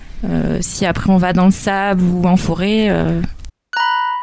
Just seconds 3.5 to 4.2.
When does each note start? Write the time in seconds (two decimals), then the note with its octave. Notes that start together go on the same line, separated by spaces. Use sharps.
3.73 F#6
3.77 A#5
3.80 B5